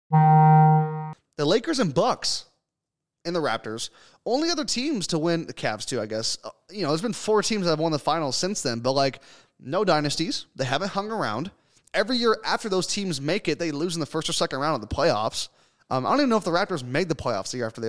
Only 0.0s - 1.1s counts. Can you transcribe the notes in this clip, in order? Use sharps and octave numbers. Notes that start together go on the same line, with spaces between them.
D#3